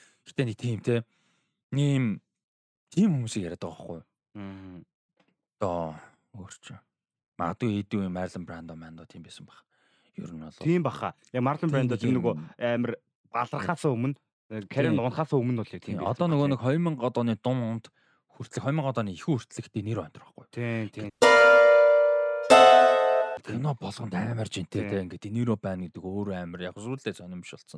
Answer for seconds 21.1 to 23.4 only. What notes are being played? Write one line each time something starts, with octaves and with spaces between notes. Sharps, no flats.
A#4 B4 D5 F5
A4 C5 D#5 E5 F#5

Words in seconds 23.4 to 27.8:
Кино болгонд амар жинтэй те ингээд Дениро байна гэдэг өөрөө амар яг сүүлдээ сонирмш болсон